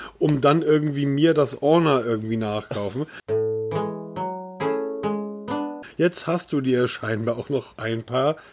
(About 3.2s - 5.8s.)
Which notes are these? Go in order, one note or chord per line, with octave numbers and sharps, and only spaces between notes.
A2
E3 G#3
F#3
A3 C#4 E4 G#4
G#3
B3 D4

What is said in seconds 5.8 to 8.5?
Jetzt hast du dir scheinbar auch noch ein paar